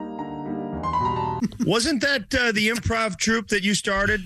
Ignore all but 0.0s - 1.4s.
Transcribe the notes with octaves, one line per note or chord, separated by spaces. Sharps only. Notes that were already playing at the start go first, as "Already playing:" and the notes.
Already playing: G3 A#3 D#4 A#5
D3 A#5
G3 A#3 D#4
E2
C6
B5
B2 G3 A#5
A5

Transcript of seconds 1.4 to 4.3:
wasn't that uh, the improv troupe that you started?